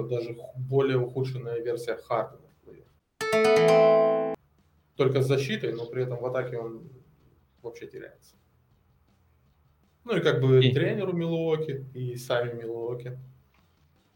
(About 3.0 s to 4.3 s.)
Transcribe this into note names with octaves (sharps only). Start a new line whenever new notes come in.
A4
A3
B3
E3
C4